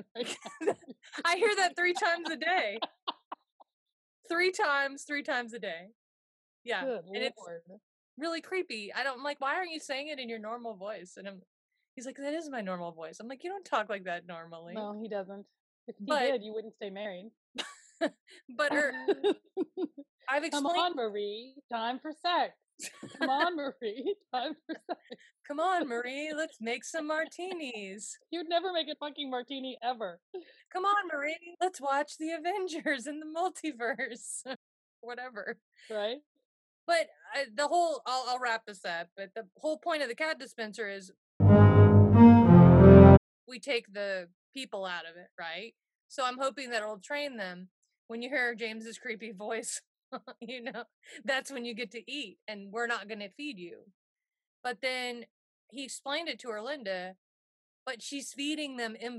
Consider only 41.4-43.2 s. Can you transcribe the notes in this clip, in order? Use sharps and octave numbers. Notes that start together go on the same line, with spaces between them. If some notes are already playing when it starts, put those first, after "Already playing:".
Already playing: G#1 G2
G#3
A#3
F1 F2 C3 F3
G3